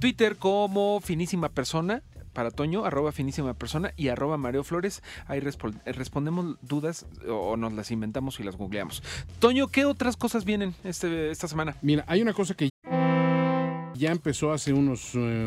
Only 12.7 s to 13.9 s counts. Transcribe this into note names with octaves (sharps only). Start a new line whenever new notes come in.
E3 C4